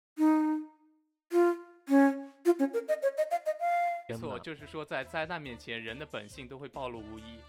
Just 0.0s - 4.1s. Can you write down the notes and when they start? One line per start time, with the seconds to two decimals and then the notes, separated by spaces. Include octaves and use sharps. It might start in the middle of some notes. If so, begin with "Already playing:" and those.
0.18 D#4
1.32 F4
1.89 C#4
2.46 F4
2.59 C#4
2.74 A#4
2.88 D#5
3.03 C#5
3.18 D#5
3.31 F5
3.46 D#5
3.60 F5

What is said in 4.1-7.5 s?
没错，就是说在灾难面前，人的本性都会暴露无遗。